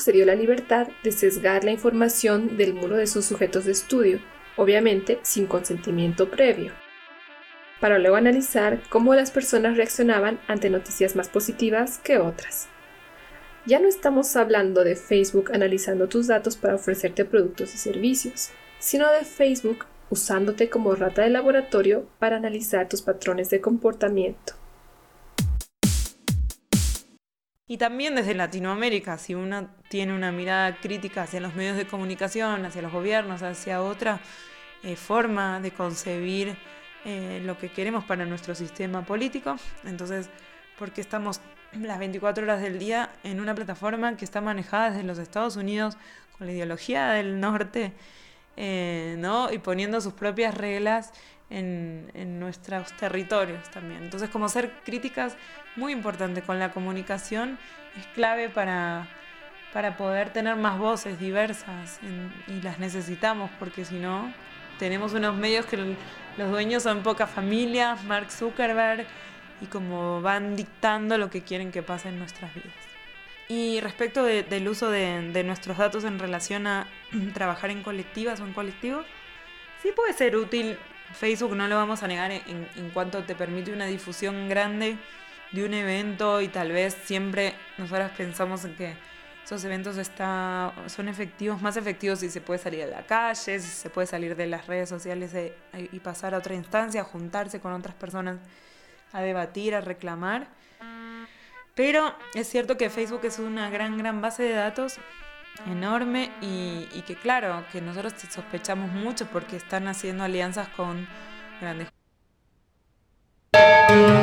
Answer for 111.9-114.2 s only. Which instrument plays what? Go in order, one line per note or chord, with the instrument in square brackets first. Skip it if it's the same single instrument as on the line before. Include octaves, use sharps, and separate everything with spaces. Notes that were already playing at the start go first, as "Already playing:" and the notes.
[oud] A4 [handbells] D#5 A5
[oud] G#3
C3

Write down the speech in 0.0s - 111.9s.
se dio la libertad de sesgar la información del muro de sus sujetos de estudio, obviamente sin consentimiento previo, para luego analizar cómo las personas reaccionaban ante noticias más positivas que otras. Ya no estamos hablando de Facebook analizando tus datos para ofrecerte productos y servicios, sino de Facebook usándote como rata de laboratorio para analizar tus patrones de comportamiento. Y también desde Latinoamérica, si uno tiene una mirada crítica hacia los medios de comunicación, hacia los gobiernos, hacia otra eh, forma de concebir eh, lo que queremos para nuestro sistema político, entonces, porque estamos las 24 horas del día en una plataforma que está manejada desde los Estados Unidos con la ideología del norte eh, ¿no? y poniendo sus propias reglas en, nuestros territorios también. Entonces, como ser críticas, muy importante con la comunicación, es clave para, para poder tener más voces diversas y las necesitamos, porque si no, tenemos unos medios que los dueños son pocas familias, Mark Zuckerberg, y como van dictando lo que quieren que pase en nuestras vidas. Y respecto del uso de, nuestros datos en relación a trabajar en colectivas o en colectivos, sí puede ser útil. Facebook no lo vamos a negar en, en cuanto te permite una difusión grande de un evento y tal vez siempre nosotras pensamos en que esos eventos está, son efectivos, más efectivos si se puede salir a la calle, si se puede salir de las redes sociales y pasar a otra instancia, juntarse con otras personas, a debatir, a reclamar. Pero es cierto que Facebook es una gran, gran base de datos enorme y, que claro, que nosotros sospechamos mucho porque están haciendo alianzas con grandes